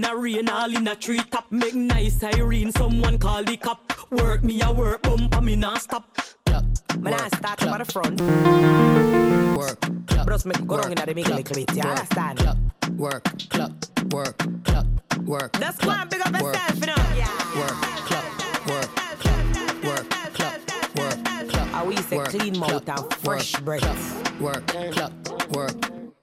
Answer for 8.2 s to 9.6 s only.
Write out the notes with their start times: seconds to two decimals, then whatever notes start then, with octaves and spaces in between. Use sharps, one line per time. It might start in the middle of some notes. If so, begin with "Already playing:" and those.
Already playing: F3
8.28 D#3
8.45 F4
8.63 D#3
8.79 A#3
8.96 A4
9.13 F4
9.30 F3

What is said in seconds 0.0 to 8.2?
a rain, all in a tree top. Make nice siren, someone call the cop. Work me a work, bump me not stop. Man, I start from the front.